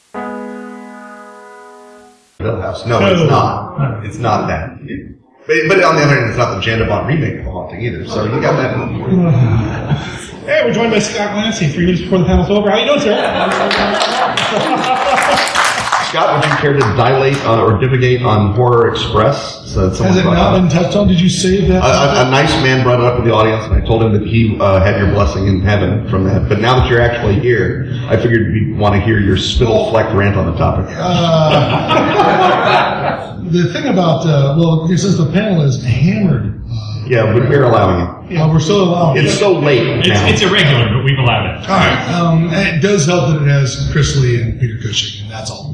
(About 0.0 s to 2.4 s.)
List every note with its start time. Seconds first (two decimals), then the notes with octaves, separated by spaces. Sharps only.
0.14 G#3 B3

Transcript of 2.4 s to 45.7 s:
Hill House. No, No. it's not. It's not that. It- but, but on the other hand, it's not the Jan de remake of the haunting either. So you got that. going. Hey, we're joined by Scott Glancy. Three minutes before the panel's over. How you doing, sir? Scott, would you care to dilate uh, or divagate on Horror Express? So that Has it not been touched on? Did you save that? A, a, a nice man brought it up in the audience, and I told him that he uh, had your blessing in heaven from that. But now that you're actually here, I figured we'd want to hear your spittle flecked rant on the topic. Uh, the thing about, uh, well, since the panel is hammered, uh, Yeah, but we're allowing it. Yeah, we're still allowing It's so late It's, now. it's irregular, but we've allowed it. All right. Um, it does help that it has Chris Lee and Peter Cushing, and that's all